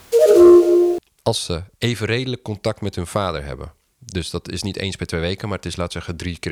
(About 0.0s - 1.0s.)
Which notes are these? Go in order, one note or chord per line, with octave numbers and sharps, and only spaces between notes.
A#4
D#5
G#4
F4